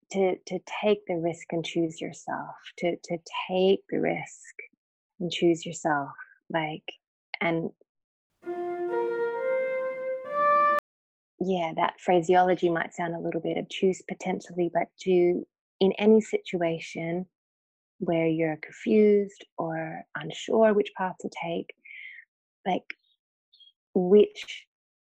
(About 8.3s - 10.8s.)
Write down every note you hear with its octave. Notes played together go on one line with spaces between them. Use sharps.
F4
A#4
C5
D5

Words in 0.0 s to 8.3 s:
to to take the risk and choose yourself to to take the risk and choose yourself like and